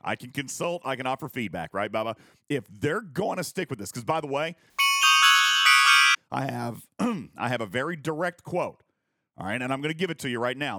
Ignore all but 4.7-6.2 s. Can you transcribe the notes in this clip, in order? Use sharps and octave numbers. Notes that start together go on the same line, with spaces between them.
C#6 C#7 D#7 F#7
C#6 D#6 G6 D#7 F7 G7
C#6 E6 F#6 G#6 D#7 F#7
D#6 E6 F#6 B6 C#7 D7
D6 F6 G6 C#7 D#7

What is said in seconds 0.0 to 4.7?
I can consult, I can offer feedback, right, Bubba? If they're going to stick with this, because by the way,